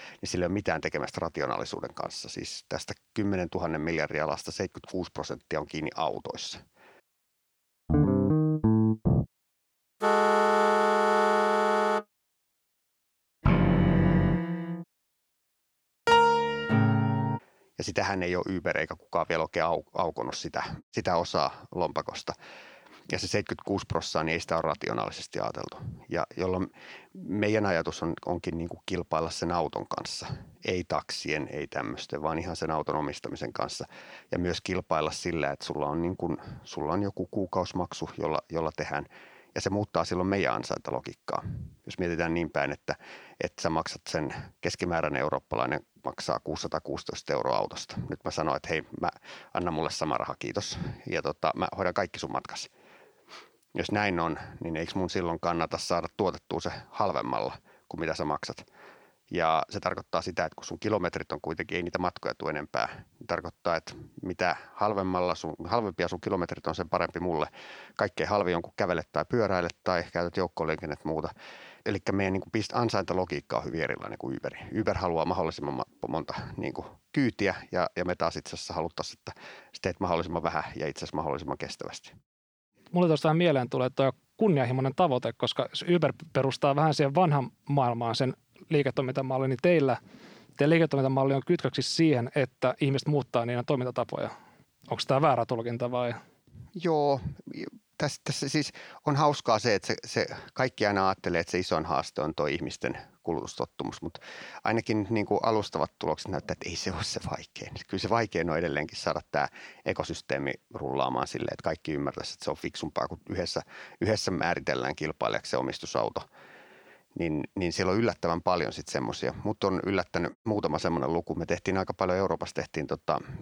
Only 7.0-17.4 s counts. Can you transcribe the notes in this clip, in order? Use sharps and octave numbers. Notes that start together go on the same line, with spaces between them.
D#2 D3
G2 C3
D#3
A2
D#1 C2 F2
G#3 F#4 A4
F#1 G2 E3 F3
D2 A#4 A#5
A2 C#3 G5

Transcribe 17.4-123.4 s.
ja sitähän ei ole Uber eikä kukaan vielä oikein au, aukonut sitä, sitä osaa lompakosta. Ja se 76 prosenttia, niin ei sitä ole rationaalisesti ajateltu. Ja jolloin meidän ajatus on, onkin niin kuin kilpailla sen auton kanssa. Ei taksien, ei tämmöisten, vaan ihan sen auton omistamisen kanssa. Ja myös kilpailla sillä, että sulla on, niin kuin, sulla on joku kuukausimaksu, jolla, jolla tehdään– ja se muuttaa silloin meidän ansaintalogiikkaa. Jos mietitään niin päin, että, että sä maksat sen keskimääräinen eurooppalainen maksaa 616 euroa autosta. Nyt mä sanoin, että hei, mä anna mulle sama raha, kiitos. Ja tota, mä hoidan kaikki sun matkas. Jos näin on, niin eikö mun silloin kannata saada tuotettua se halvemmalla kuin mitä sä maksat. Ja se tarkoittaa sitä, että kun sun kilometrit on kuitenkin, ei niitä matkoja tule enempää. Se tarkoittaa, että mitä halvemmalla sun, halvempia sun kilometrit on, sen parempi mulle. Kaikkein halvi on, kun kävelet tai pyöräilet tai käytät joukkoliikennet muuta. Eli meidän niin kuin, ansaintalogiikka on hyvin erilainen kuin Uber. Uber haluaa mahdollisimman monta niin kuin, kyytiä ja, ja me taas itse asiassa haluttaisiin, että teet mahdollisimman vähän ja itse asiassa mahdollisimman kestävästi. Mulle tuosta mieleen tulee, tuo kunnianhimoinen tavoite, koska Uber perustaa vähän siihen vanhan maailmaan sen liiketoimintamalli, niin teillä teidän liiketoimintamalli on kytköksissä siihen, että ihmiset muuttaa niiden toimintatapoja. Onko tämä väärä tulkinta vai? Joo, tässä, tässä siis on hauskaa se, että se, se kaikki aina ajattelee, että se isoin haaste on tuo ihmisten kulutustottumus, mutta ainakin niin kuin alustavat tulokset näyttää, että ei se ole se vaikein. Kyllä se vaikein on edelleenkin saada tämä ekosysteemi rullaamaan silleen, että kaikki ymmärtäisivät, että se on fiksumpaa, kun yhdessä, yhdessä määritellään kilpailijaksi se omistusauto– niin, niin siellä on yllättävän paljon sitten semmoisia. Mutta on yllättänyt muutama semmoinen luku. Me tehtiin aika paljon, Euroopassa tehtiin tota,